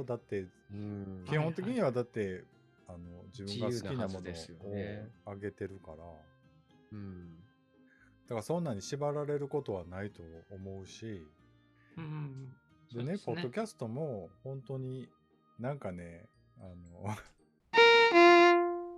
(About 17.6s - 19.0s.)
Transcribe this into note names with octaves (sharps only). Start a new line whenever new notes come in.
A#4
F4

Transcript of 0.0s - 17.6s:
だってうん。基本的にはだって、あの自分が好きなものね。をあげてるから、だうんからそんなに縛られることはないと思うし、うんうんでね、ね。ポッドキャストも本当になんかね、あの、